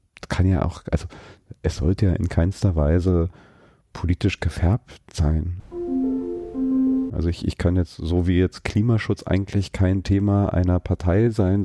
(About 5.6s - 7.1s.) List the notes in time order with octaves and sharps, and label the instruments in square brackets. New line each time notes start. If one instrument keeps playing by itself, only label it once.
[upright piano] F4
C4
A4
F4
A4
C4
C4
A4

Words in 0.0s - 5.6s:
kann ja auch, also es sollte ja in keinster Weise politisch gefärbt sein.